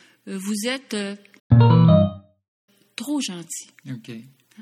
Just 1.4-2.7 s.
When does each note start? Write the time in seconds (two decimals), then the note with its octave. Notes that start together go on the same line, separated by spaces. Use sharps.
1.52 A#2
1.61 A#4
1.70 E3 B4
1.88 G2 D#5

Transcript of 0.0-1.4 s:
vous êtes euh,